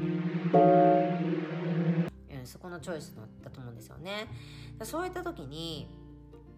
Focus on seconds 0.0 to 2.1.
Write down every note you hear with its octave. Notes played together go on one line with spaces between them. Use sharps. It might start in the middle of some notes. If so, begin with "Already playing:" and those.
Already playing: D#3 F3
E3 F#3
D#3 F3 D#4 F#4 A4 C#5 F5
D#3 F3